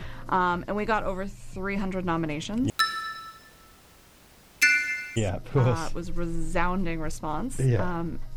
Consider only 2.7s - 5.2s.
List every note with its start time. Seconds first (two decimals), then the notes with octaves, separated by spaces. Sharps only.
2.79 E6 A6
4.62 F#6 A6 C7 D7 E7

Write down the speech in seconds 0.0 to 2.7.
Um, and we got over 300 nominations.